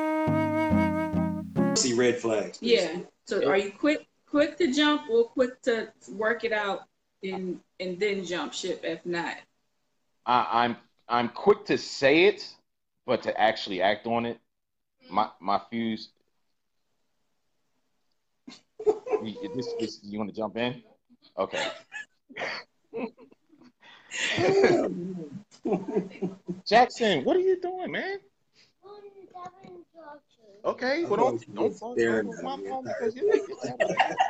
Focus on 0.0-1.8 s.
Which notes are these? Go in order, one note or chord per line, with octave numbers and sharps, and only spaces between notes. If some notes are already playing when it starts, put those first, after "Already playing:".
Already playing: D#4
G#2 D#3 A#3 C#4
F#2 F3 G#3 C4
F#2 F3 G#3 C4
C3 F3 G#3 C4 C#4 F4